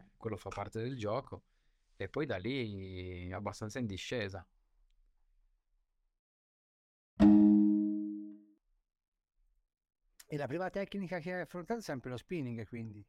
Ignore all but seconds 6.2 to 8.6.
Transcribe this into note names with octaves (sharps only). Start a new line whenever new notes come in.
G#3 D#4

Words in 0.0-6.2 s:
quello fa parte del gioco. E poi da lì abbastanza in discesa.